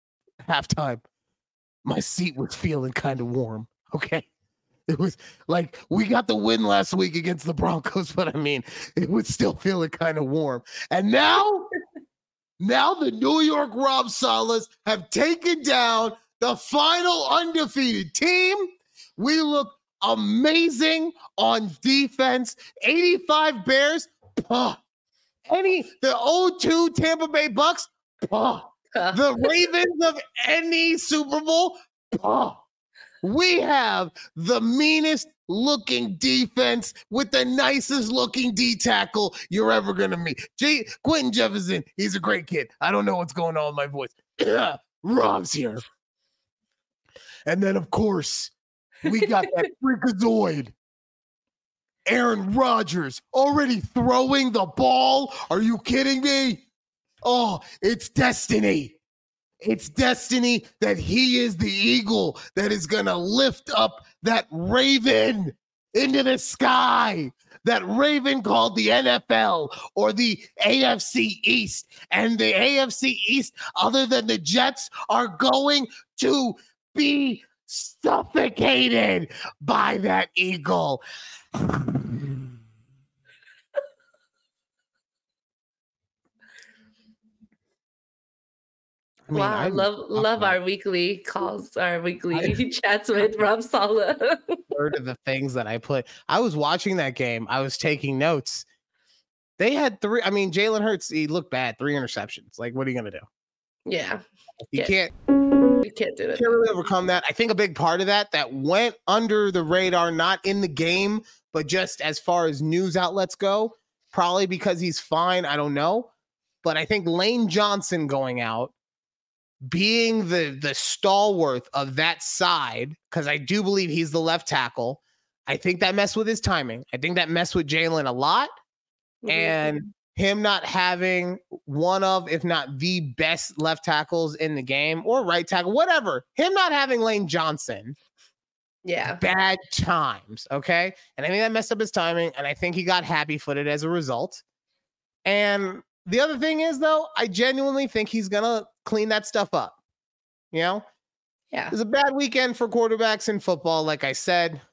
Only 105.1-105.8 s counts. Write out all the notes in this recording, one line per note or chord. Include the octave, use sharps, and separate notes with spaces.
C#4
C#4
B3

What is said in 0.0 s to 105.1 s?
halftime, my seat was feeling kind of warm. Okay. It was like we got the win last week against the Broncos, but I mean, it was still feeling kind of warm. And now, now the New York Rob Salehs have taken down the final undefeated team. We look amazing on defense. 85 Bears. Puh. Any the 02 Tampa Bay Bucks. The Ravens of any Super Bowl. We have the meanest looking defense with the nicest looking D tackle you're ever gonna meet. J- Quentin Jefferson, he's a great kid. I don't know what's going on with my voice. Rob's here. And then, of course, we got that freakazoid. Aaron Rodgers already throwing the ball. Are you kidding me? Oh, it's destiny. It's destiny that he is the eagle that is going to lift up that raven into the sky. That raven called the NFL or the AFC East. And the AFC East, other than the Jets, are going to be suffocated by that eagle. I mean, wow, I love love our weekly calls, our weekly chats with Rob Saleh. third of the things that I put. I was watching that game. I was taking notes. They had three. I mean, Jalen Hurts. He looked bad. Three interceptions. Like, what are you gonna do? yeah, You can't.